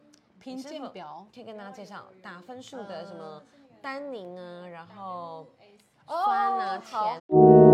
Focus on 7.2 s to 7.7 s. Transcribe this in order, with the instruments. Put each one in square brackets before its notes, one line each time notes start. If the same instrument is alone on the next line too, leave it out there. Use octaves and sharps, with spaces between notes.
[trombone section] D#2 D#3 A3 D#4 F#4